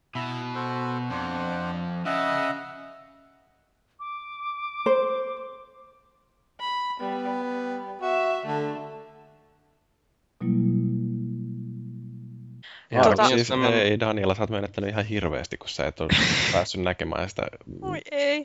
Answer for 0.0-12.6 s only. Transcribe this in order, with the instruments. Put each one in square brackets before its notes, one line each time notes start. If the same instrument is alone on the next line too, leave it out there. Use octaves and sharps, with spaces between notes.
[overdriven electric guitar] B2 [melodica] E4 E5
[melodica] F#4 A4 C5
[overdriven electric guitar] F2 [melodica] D4 C5 F#5
[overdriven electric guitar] C#3 [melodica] D#5 E5 F#5
[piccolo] D6
[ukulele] C5
[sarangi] B5
[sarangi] G3 [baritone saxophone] B3
[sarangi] G3
[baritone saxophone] F#4 [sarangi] E5
[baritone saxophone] D3 [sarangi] A3
[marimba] B2 F#3 G3 A#3 E4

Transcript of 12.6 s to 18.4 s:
Ja Tota- siis, Tämän- ei Daniela, sä oot menettänyt ihan hirveästi, kun sä et ole päässyt näkemään sitä, Oi ei.